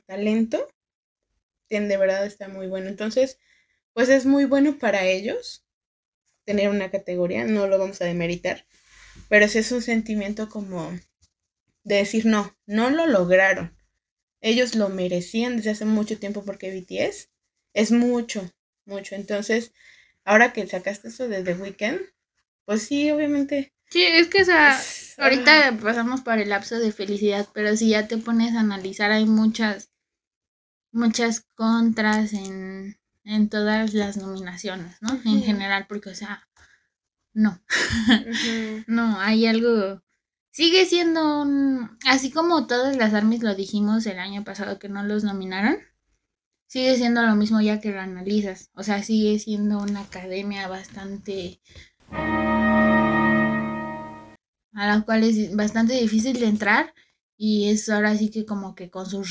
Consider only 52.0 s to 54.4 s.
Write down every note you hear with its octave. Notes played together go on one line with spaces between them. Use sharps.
D2 A2 D#4 D#5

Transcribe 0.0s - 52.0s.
talento, de verdad está muy bueno. Entonces, pues es muy bueno para ellos tener una categoría, no lo vamos a demeritar, pero sí es un sentimiento como de decir, no, no lo lograron. Ellos lo merecían desde hace mucho tiempo porque BTS es mucho, mucho. Entonces, ahora que sacaste eso de The Weeknd, pues sí, obviamente. Sí, es que o sea, ahorita pasamos por el lapso de felicidad, pero si ya te pones a analizar, hay muchas, muchas contras en, en todas las nominaciones, ¿no? En general, porque, o sea, no. no, hay algo. Sigue siendo un. Así como todas las armies lo dijimos el año pasado que no los nominaron sigue siendo lo mismo ya que lo analizas. O sea, sigue siendo una academia bastante,